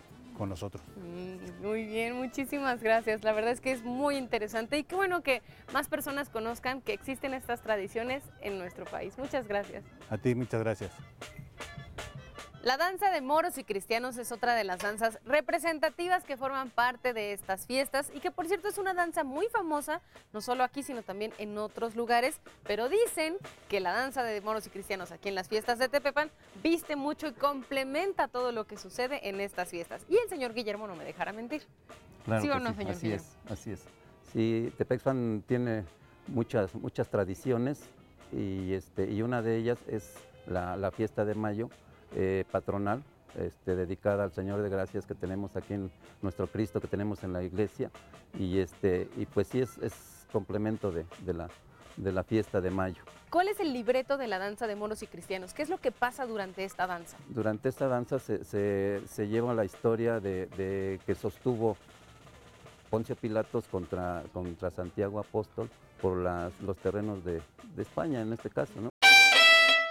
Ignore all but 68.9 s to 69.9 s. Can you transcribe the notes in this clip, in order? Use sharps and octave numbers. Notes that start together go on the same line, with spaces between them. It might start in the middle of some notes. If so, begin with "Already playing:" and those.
G5
E5